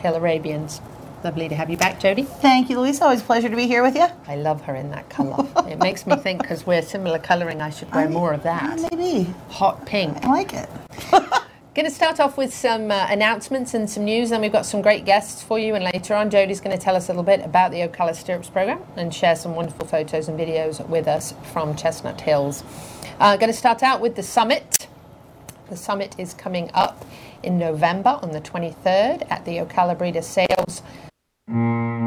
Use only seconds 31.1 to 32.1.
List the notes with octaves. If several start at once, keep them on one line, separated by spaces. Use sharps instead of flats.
A#2